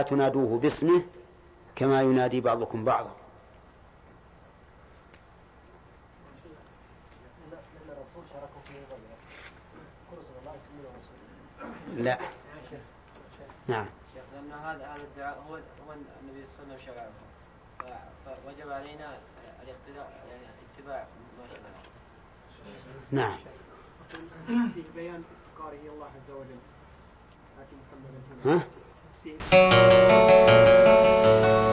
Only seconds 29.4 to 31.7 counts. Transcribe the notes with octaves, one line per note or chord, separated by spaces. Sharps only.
F#3
A#2
A#2
A3
F#3
A#2
A#2
A3
A3
A2
F#4